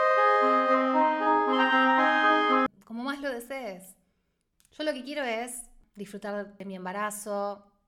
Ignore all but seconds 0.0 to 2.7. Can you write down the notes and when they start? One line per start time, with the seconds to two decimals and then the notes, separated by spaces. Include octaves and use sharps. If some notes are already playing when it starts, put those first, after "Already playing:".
Already playing: C5 D#5
0.17 G#4
0.42 C4
0.69 C4
0.94 D#4
1.20 G#4
1.47 C4
1.52 C6
1.58 G5 A#5
1.72 C4
1.88 A#5
1.97 D#4 G#5 C6
2.23 G#4
2.49 C4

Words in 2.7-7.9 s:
como más lo desees. Yo lo que quiero es disfrutar de mi embarazo,